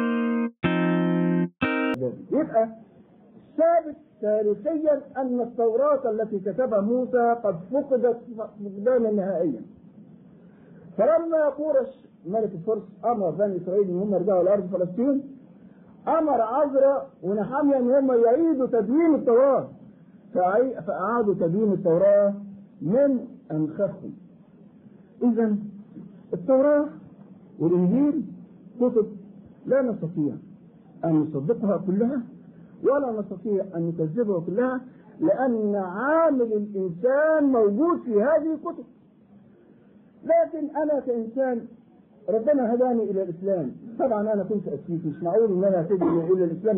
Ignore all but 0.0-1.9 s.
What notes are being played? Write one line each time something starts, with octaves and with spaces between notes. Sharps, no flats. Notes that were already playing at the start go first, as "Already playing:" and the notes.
Already playing: A#3 D#4 C5
F3 C4 D#4
C4 D#4 A#4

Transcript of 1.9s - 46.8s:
بابل. يبقى ثابت تاريخيا أن التوراة التي كتبها موسى قد فقدت فقدانا نهائيا. فلما كورش ملك الفرس أمر بني إسرائيل إن هم يرجعوا لارض فلسطين أمر عزرا ونحميا أن هم يعيدوا تدوين التوراة فأعادوا تدوين التوراة من انخافهم اذا التوراة والإنجيل كتب لا نستطيع أن نصدقها كلها ولا نستطيع أن نكذبها كلها لأن عامل الإنسان موجود في هذه الكتب. لكن أنا كإنسان ربنا هداني إلى الإسلام. طبعا أنا كنت اسيس مش معقول ان أنا اهتدي إلى الإسلام